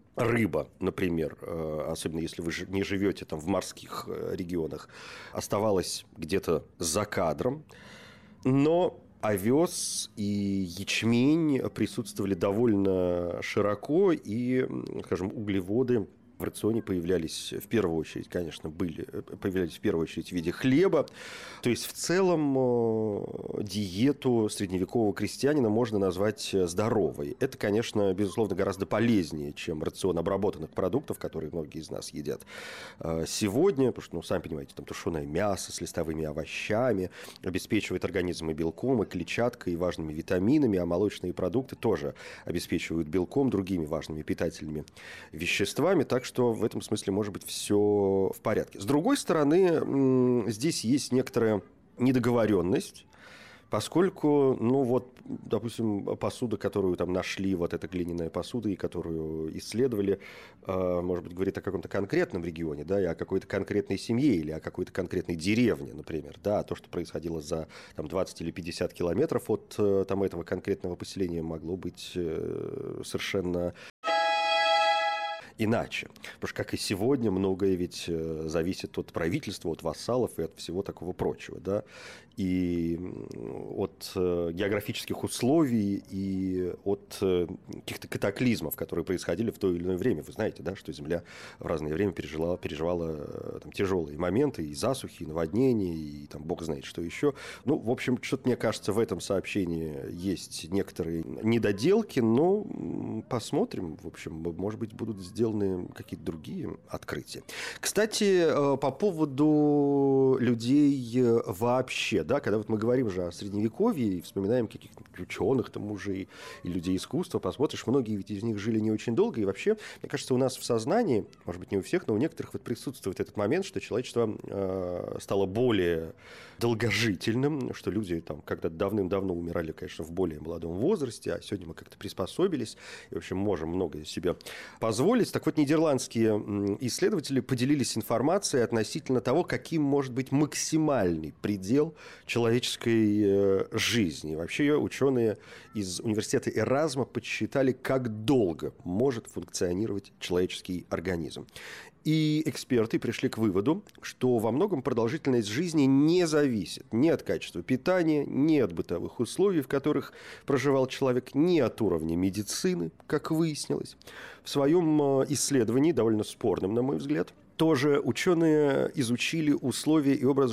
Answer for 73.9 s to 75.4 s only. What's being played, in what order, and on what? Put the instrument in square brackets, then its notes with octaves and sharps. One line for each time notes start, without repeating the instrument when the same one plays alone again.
[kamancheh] E5 G#5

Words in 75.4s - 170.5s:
иначе. Потому что, как и сегодня, многое ведь зависит от правительства, от вассалов и от всего такого прочего, да, и от э, географических условий и от э, каких-то катаклизмов, которые происходили в то или иное время. Вы знаете, да, что Земля в разное время пережила, переживала э, там, тяжелые моменты, и засухи, и наводнения, и там бог знает что еще. Ну, в общем, что-то, мне кажется, в этом сообщении есть некоторые недоделки, но посмотрим. В общем, может быть, будут сделаны какие-то другие открытия. Кстати, по поводу людей вообще, да, когда вот мы говорим же о средневековье и вспоминаем каких-то ученых там уже и, и людей искусства, посмотришь, многие ведь из них жили не очень долго, и вообще, мне кажется, у нас в сознании, может быть, не у всех, но у некоторых вот присутствует этот момент, что человечество э, стало более долгожительным, что люди там когда давным-давно умирали, конечно, в более молодом возрасте, а сегодня мы как-то приспособились и, в общем, можем многое себе позволить. Так вот, нидерландские исследователи поделились информацией относительно того, каким может быть максимальный предел человеческой э, жизни. Вообще ученые из университета Эразма подсчитали, как долго может функционировать человеческий организм. И эксперты пришли к выводу, что во многом продолжительность жизни не зависит ни от качества питания, ни от бытовых условий, в которых проживал человек, ни от уровня медицины, как выяснилось. В своем э, исследовании, довольно спорном, на мой взгляд, тоже ученые изучили условия и образ